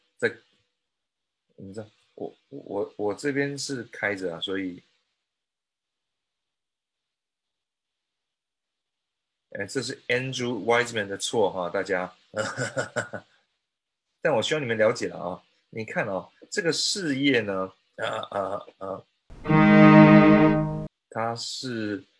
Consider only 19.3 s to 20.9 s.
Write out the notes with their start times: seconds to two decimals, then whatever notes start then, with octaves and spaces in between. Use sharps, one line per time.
19.48 D#3 G#3 D#4